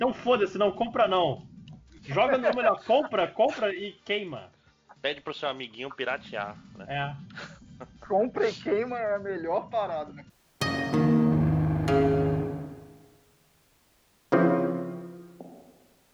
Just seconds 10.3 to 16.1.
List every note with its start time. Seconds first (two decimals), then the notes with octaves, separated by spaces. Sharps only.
10.61 F#2 C#3 D#5
10.94 F2 D#3 A#3
11.31 G#1 E2 E3
11.88 C#3
14.32 C#3 E3 F3 C4